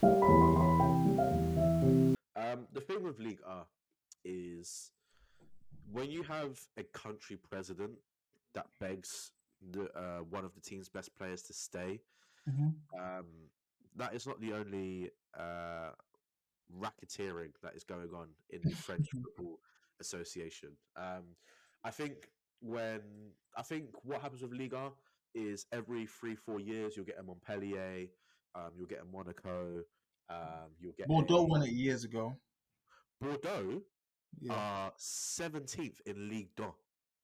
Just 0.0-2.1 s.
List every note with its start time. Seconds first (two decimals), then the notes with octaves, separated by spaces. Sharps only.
0.03 G3 F5
0.22 B5
0.28 E2
0.41 C6
0.54 E3 C6
0.61 B5
0.79 C3 G5
1.05 G3
1.18 F5
1.31 E2
1.56 E3 E5
1.82 C3